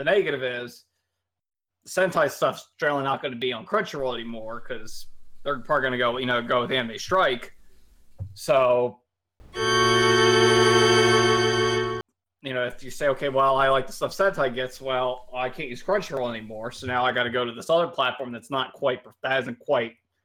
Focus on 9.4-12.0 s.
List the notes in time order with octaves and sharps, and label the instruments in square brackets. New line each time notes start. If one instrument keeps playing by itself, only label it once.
[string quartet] A#2 F#4 A4 C#6 G6